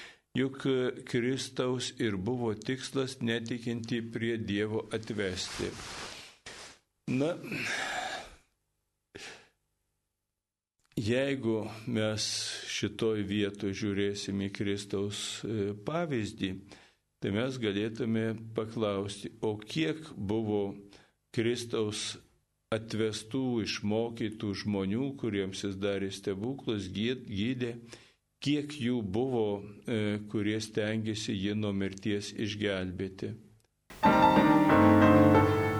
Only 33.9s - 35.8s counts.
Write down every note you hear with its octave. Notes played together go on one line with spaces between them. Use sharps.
D#3 G3 C4 D#4 A5
A#5
A5
D#3 G3 D4 A#5
G2 D#3 A3 C4 D#4
G2 D3 A3 D#4 C5
A2 A4